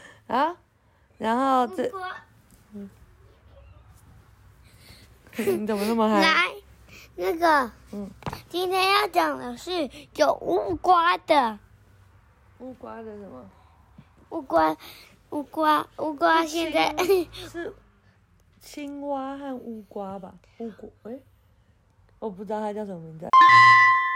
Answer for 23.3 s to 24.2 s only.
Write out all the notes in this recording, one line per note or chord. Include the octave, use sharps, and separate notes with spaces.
C6
A6
B6